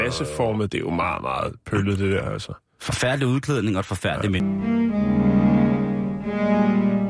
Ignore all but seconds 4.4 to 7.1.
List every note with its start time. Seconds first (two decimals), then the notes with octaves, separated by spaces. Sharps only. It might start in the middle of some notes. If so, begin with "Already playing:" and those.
Already playing: G2 E3 G3
4.63 A#3
4.96 D#2 C#3 G3 G#3
6.26 A#2 G3 G#3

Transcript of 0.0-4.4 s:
glasseformet. Det er jo meget, meget pøllet, det der, altså. Forfærdelig udklædning og et forfærdeligt ja.